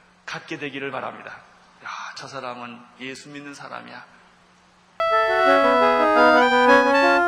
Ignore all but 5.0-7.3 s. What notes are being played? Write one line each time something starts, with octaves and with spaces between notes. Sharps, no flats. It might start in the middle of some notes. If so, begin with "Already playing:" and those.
Already playing: E5
A4
F#4
C#4
B3
G#4
D#4
B3 F5
B3 F#5
G5
B3
C#4 G#5
C#4
A5
F4